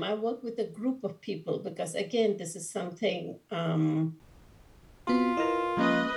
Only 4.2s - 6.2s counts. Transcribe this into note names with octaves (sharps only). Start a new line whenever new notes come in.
B3 C4 F4 F#4
E4 A#4 B4 D#5
F3 G#3 A#3 C#4 B4 D#5